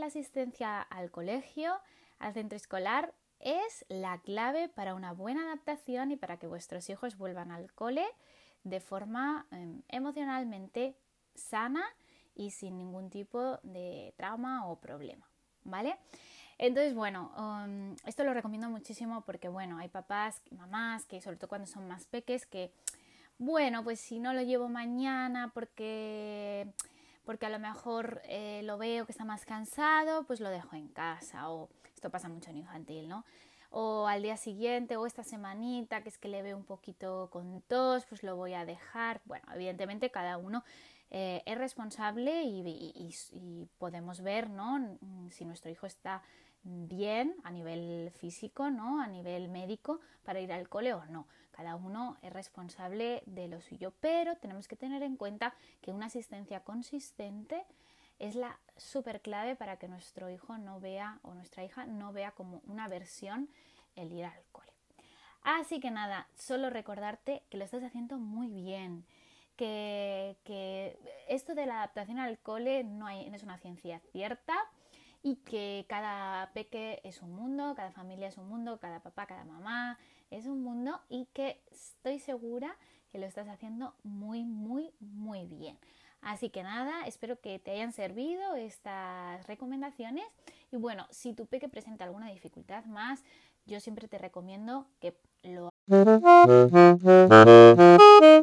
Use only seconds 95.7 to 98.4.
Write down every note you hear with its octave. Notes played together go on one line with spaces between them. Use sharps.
G3
A3
F4
B2
F3
F#3
A2
A#2
F3
G#4
D#4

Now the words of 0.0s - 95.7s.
la asistencia al colegio, al centro escolar, es la clave para una buena adaptación y para que vuestros hijos vuelvan al cole de forma em, emocionalmente sana y sin ningún tipo de trauma o problema, ¿vale? Entonces, bueno, um, esto lo recomiendo muchísimo porque, bueno, hay papás, mamás, que sobre todo cuando son más peques, que, bueno, pues si no lo llevo mañana porque porque a lo mejor eh, lo veo que está más cansado, pues lo dejo en casa o esto pasa mucho en infantil, ¿no? O al día siguiente o esta semanita que es que le veo un poquito con tos, pues lo voy a dejar. Bueno, evidentemente cada uno eh, es responsable y, y, podemos ver, ¿no? Si nuestro hijo está bien a nivel físico, ¿no? A nivel médico para ir al cole o no. Cada uno es responsable de lo suyo, pero tenemos que tener en cuenta que una asistencia consistente es la super clave para que nuestro hijo no vea o nuestra hija no vea como una versión el ir al cole. Así que nada, solo recordarte que lo estás haciendo muy bien, que, que esto de la adaptación al cole no, hay, no es una ciencia cierta, y que cada peque es un mundo, cada familia es un mundo, cada papá, cada mamá es un mundo y que estoy segura que lo estás haciendo muy, muy, muy bien. Así que nada, espero que te hayan servido estas recomendaciones y bueno, si tu peque presenta alguna dificultad más, yo siempre te recomiendo que lo